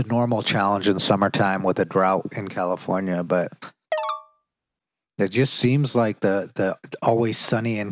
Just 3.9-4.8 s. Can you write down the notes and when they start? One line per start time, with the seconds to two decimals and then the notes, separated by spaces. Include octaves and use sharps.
3.92 D#5
3.98 A5
4.03 C#6
4.09 D6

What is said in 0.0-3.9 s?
normal challenge in summertime with a drought in California. But